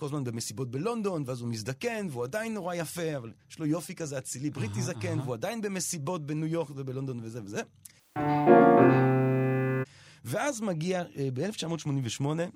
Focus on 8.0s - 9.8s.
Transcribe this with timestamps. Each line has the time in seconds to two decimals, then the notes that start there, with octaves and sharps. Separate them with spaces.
8.16 D3
8.46 F3 A#3 C#4 F4
8.77 C3